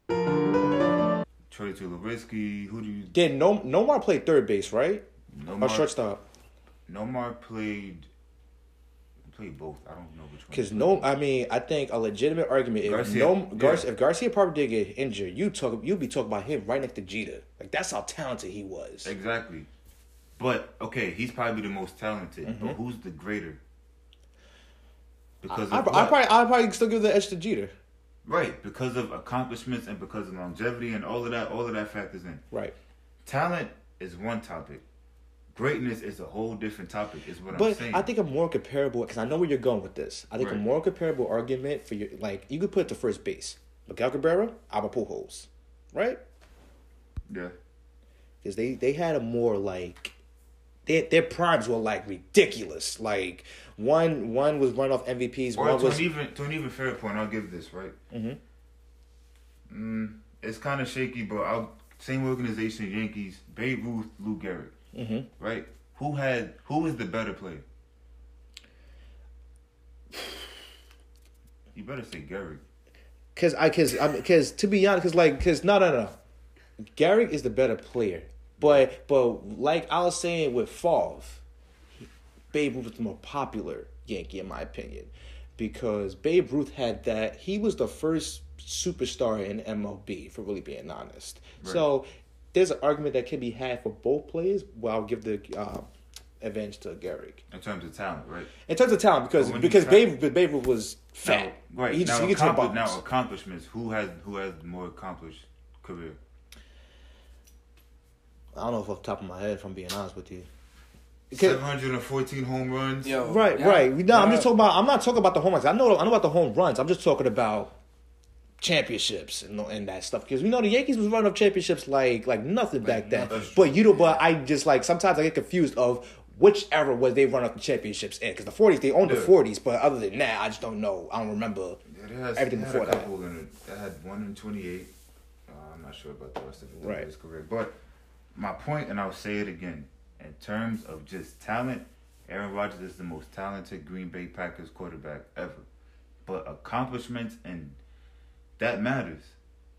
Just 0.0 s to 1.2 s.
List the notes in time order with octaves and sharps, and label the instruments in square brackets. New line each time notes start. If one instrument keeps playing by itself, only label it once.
[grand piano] F3 A#4
D3 A#4
G3
B4
D3
C#5
F3 D5
A3 D5